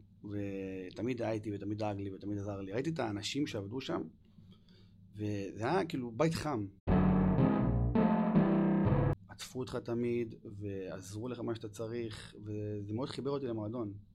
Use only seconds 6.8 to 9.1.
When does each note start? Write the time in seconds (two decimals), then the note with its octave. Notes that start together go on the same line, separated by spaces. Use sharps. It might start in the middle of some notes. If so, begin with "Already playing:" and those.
6.87 F1 F#2 D3 F#3
7.38 C3 E3 G3 G#3
7.61 A#1
7.95 F3 G#3 A3
8.35 E3 G3
8.85 E1 G#2 C#3 E3